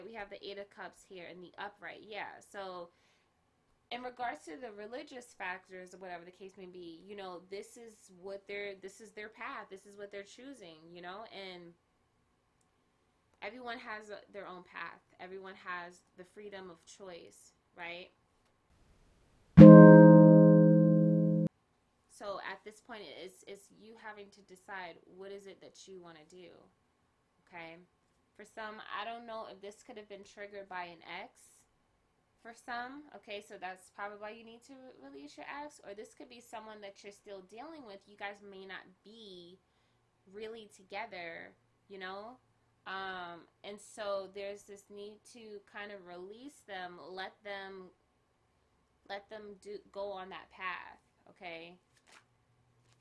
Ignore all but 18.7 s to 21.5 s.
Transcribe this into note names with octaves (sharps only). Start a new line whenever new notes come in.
E3 G#3 D#4 C5